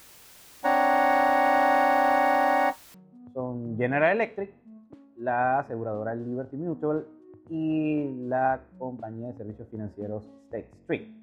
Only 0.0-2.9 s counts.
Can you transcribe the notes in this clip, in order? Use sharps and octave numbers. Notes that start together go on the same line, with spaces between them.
C4 D4 C#5 F#5 A#5